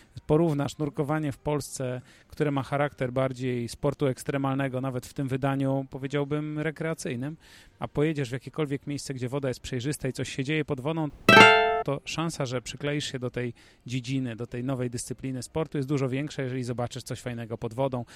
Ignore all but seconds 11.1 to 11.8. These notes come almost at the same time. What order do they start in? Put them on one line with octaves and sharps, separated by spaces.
E5 G5 A4 F5